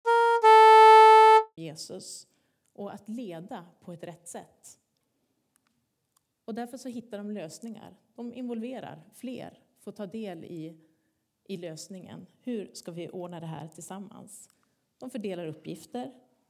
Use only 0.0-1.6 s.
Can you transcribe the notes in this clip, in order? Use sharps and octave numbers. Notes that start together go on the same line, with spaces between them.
A#4
A4